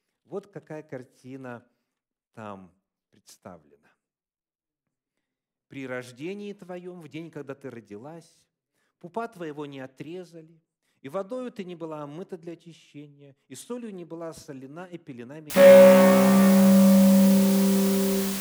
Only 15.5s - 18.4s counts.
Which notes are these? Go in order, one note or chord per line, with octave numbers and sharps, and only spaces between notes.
F#3 G3 A#3 C4 C#4